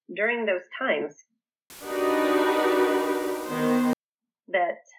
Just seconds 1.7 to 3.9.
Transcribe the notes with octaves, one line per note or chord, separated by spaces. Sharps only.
D4 D#4 F#4 G4 A#4 B4
D#3 B3 C5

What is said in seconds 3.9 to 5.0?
that,